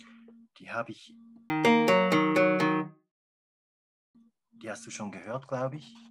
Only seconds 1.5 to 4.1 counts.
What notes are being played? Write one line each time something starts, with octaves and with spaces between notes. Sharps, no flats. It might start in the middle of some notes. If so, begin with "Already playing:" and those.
Already playing: D#3
A#3
F#3
D#3
F#3
D#3